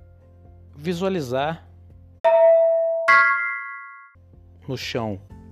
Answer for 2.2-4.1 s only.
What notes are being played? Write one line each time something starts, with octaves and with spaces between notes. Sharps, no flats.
E5 A#5
C#6 F6 G#6 B6 C7